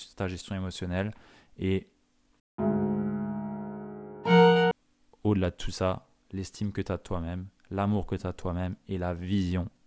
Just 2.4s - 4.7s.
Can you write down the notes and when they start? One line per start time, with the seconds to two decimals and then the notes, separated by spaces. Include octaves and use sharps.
2.58 D2 G#2
4.25 F3 A#4 F#5 A#5